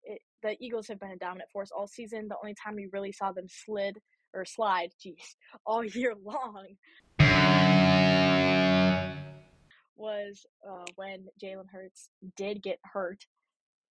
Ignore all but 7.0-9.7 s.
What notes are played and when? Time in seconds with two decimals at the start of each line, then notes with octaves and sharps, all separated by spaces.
7.20 F#2 D3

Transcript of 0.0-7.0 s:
It, the Eagles have been a dominant force all season. The only time we really saw them slid or slide, geez, all year long